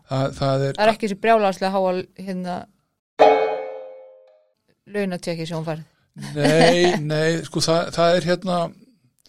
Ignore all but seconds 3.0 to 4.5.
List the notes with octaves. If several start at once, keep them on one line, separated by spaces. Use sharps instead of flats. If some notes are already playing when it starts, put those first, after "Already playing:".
A4 C5 D#5 F#5 G#5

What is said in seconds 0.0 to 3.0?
það, það er, Það er ekki þessi brjálagslega háa hérna